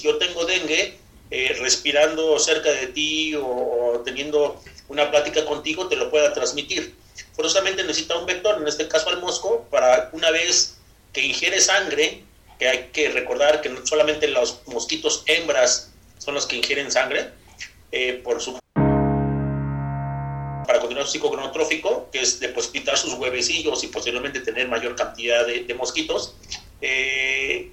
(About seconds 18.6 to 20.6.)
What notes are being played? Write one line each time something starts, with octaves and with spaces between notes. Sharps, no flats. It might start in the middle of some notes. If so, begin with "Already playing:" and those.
C#2 C#3 G#3 D#4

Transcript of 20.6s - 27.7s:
para continuar su ciclo cronotrófico, que es depositar sus huevecillos y posteriormente tener mayor cantidad de, mosquitos. Eh,